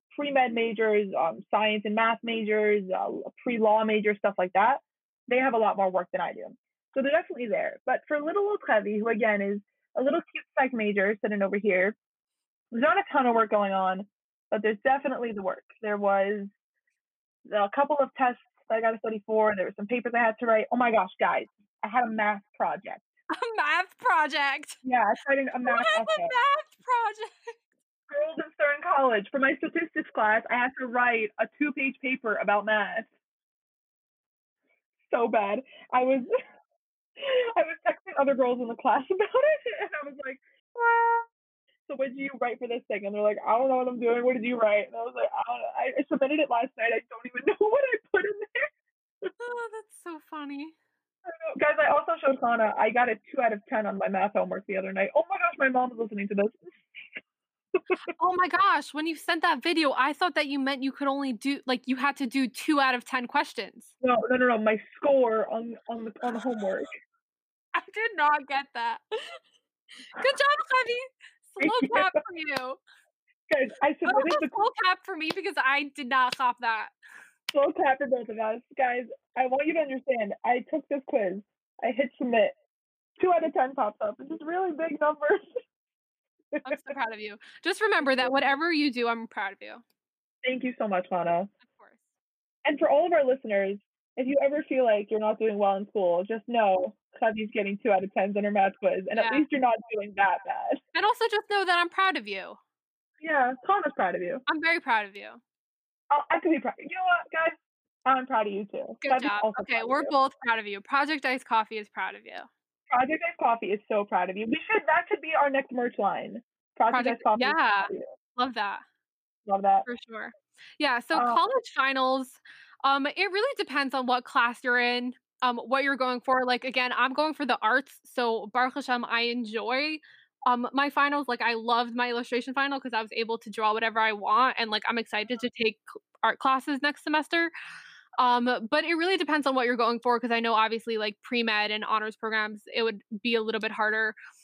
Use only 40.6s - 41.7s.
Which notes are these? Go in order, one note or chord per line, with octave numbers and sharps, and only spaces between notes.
A#4